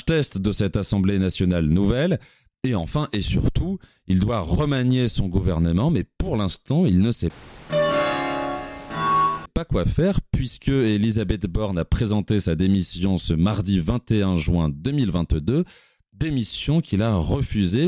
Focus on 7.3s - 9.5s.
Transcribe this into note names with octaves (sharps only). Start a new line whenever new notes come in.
D#2 D5
G#2 C#3 F4
D#2 A2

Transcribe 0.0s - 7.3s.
test de cette Assemblée nationale nouvelle. Et enfin et surtout, il doit remanier son gouvernement, mais pour l'instant, il ne sait